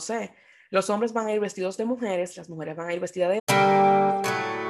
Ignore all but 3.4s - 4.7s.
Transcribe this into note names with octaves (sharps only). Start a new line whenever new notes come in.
D3 G3 A#3 G5
A2 F#3 A3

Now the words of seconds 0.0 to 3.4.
sé, los hombres van a ir vestidos de mujeres, las mujeres van a ir vestidas de